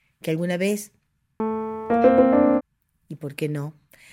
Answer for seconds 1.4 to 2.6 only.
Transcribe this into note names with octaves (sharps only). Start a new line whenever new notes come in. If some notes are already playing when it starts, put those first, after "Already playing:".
Already playing: A3
A#3
C4
C4
D4